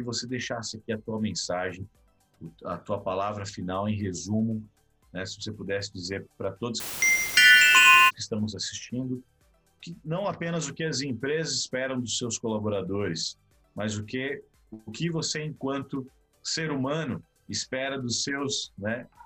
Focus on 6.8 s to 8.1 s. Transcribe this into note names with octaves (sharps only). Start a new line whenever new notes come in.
C7
F#6 A6 B6 D7 F7 G7
E7
C6 D#7 F7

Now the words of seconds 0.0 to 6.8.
você deixasse aqui a tua mensagem, a tua palavra final em resumo, né, se você pudesse dizer para todos